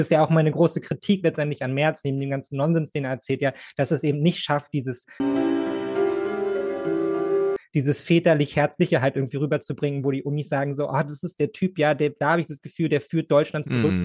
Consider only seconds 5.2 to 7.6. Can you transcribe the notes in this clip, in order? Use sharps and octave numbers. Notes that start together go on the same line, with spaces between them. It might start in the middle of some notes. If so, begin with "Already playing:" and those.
Already playing: C3 G3 C4 C#4
E4
G3
F4 G4
G#3
C#4
E3 G4
F4
G4